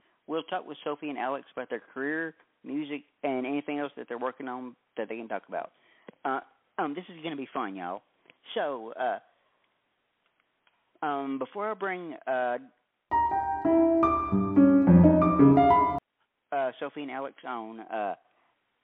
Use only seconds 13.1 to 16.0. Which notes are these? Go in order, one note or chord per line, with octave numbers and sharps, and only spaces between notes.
A#5
G5
E4
D6
G2
C#4
F2
D#4
D6
C#3
F5
B5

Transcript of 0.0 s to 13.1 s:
We'll talk with Sophie and Alex about their career, music, and anything else that they're working on that they can talk about. Uh, um, this is going to be fun, y'all. So, uh, um, before I bring uh,